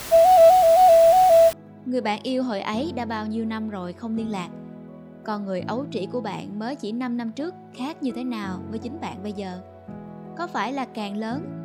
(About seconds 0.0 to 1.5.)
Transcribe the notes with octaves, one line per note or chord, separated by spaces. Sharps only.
E5
F#5
E5
F#5
E5
F#5
E5
F#5
E5